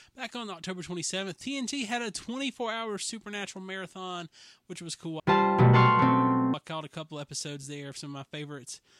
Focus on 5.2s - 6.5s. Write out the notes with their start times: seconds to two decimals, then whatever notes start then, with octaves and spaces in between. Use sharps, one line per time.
5.27 G3 F4 C5 A5
5.58 B2 F#3 G3 A3
5.73 F#5 A5 C6 C#6 F6
5.99 A3 C4